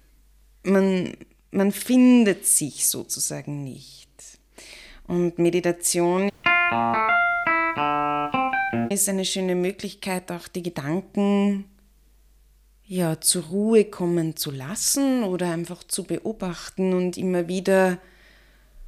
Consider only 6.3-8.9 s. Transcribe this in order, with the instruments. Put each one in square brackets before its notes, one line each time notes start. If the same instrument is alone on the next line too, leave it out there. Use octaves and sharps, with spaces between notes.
[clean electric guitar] F4
A#2
A3
F5
E4
D3
C4
G5
A#2